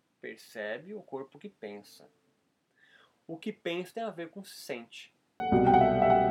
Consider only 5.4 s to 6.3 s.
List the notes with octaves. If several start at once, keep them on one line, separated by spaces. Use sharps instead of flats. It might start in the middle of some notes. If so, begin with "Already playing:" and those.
Already playing: F#5
C2 B2 G3
G5
F#5
E5
E5
F#5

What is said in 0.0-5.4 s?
percebe o corpo que pensa. O que pensa tem a ver com o que sente.